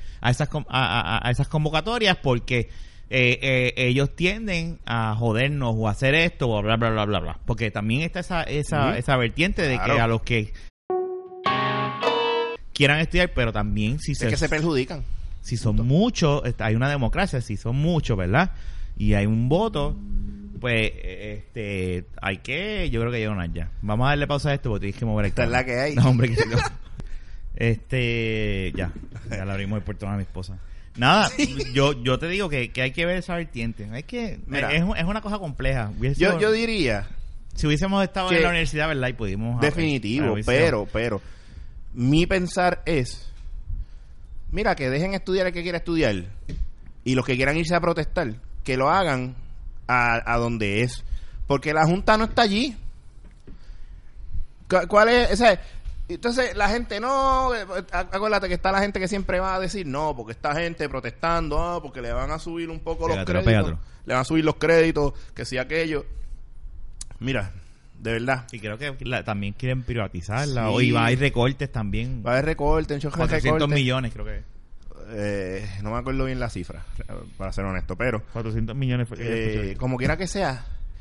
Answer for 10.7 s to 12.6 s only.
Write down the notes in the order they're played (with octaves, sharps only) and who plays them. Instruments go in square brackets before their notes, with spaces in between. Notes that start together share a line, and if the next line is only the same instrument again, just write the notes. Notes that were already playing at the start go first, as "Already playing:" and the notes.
[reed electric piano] F#4
[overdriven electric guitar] C3 G#3 [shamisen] G4 [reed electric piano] C#6
[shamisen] B3 C#4 D4 [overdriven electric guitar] E4 [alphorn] A#4